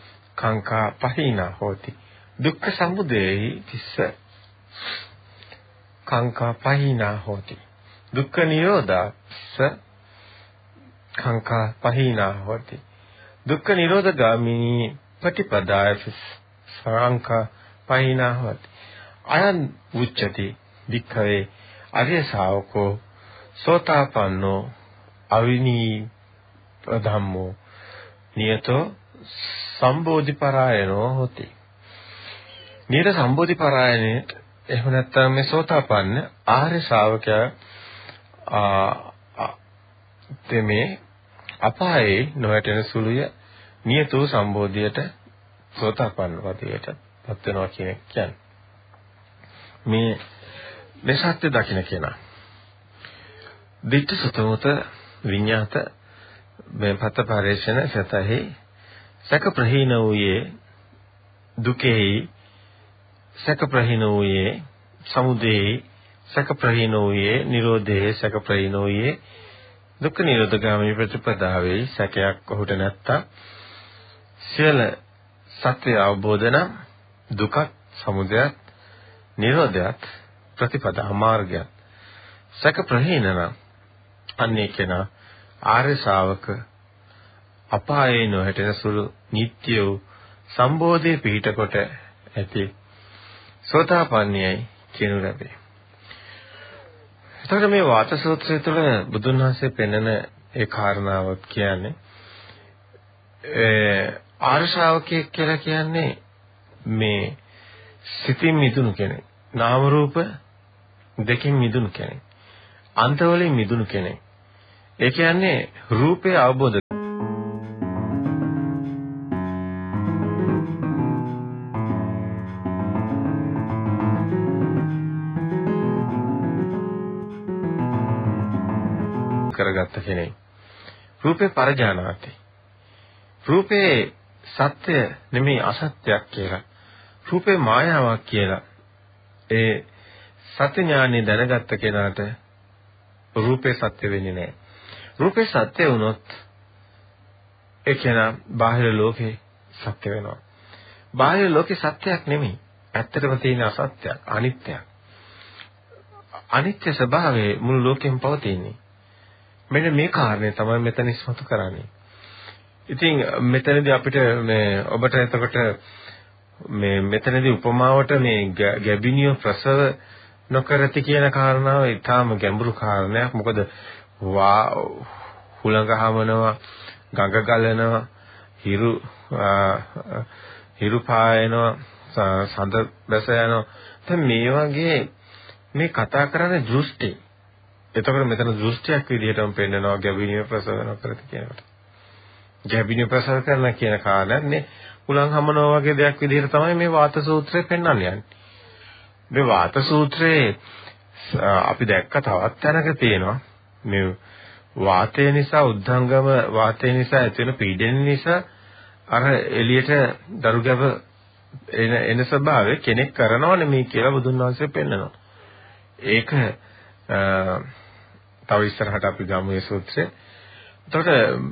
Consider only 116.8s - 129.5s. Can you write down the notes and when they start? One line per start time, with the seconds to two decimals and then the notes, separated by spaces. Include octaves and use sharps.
116.91 G#3
117.20 A2
117.82 F#2
117.96 A2
118.11 C#3
118.26 D#3
118.42 D#3
118.56 C#3
119.32 F#2
119.93 G#2
120.07 E3
120.22 G#3
120.38 F#3
120.48 D#3
120.53 E3
120.83 D#3
120.91 C#3
120.98 B2
121.74 A2
121.89 F#2
122.65 F#2
122.79 G#2
122.95 A2
123.10 C#3
123.25 D#3
123.56 A2
123.70 A2
123.86 G#2
124.00 A2
124.15 E3
124.31 F#3
124.46 C#3
124.61 D#3
124.77 D#3
125.36 E3
125.51 F#3
125.67 G#3
125.82 B2
125.97 B2
126.08 A2
126.12 B2
126.27 C#3
126.43 E3
126.58 F#3
126.73 G#3
127.48 F#3
127.63 E3
127.78 B2
127.93 A2
128.08 A2
128.24 G#2
128.39 G#2
128.54 F#2
128.69 A2
128.85 E3
129.00 G#3
129.14 B2
129.30 B2